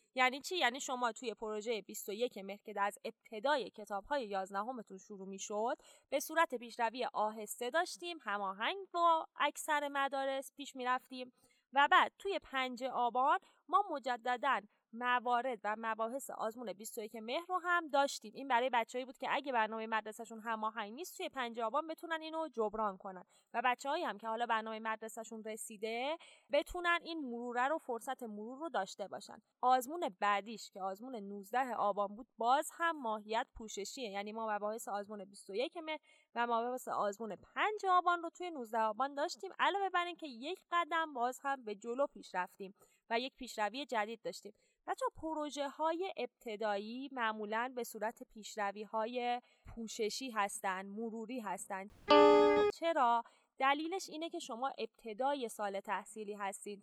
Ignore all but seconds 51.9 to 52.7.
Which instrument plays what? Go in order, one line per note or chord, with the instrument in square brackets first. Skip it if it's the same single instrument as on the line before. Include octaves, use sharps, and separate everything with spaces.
[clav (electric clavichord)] D4 [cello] G#4